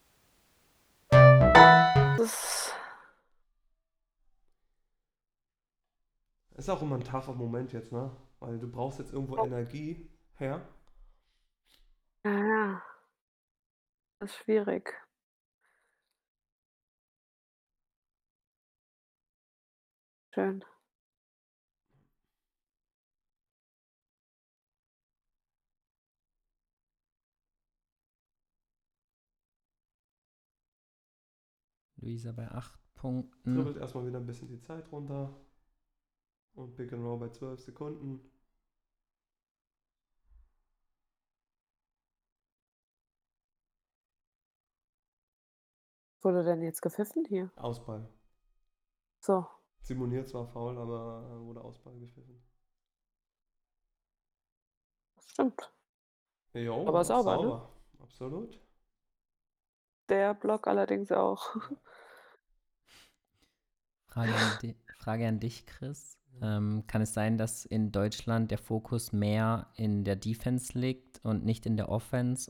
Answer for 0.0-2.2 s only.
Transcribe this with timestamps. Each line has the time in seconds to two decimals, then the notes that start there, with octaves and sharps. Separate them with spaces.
1.12 C3 D5
1.40 B1 E5
1.55 E3 F#5 B5 A6
1.96 C#3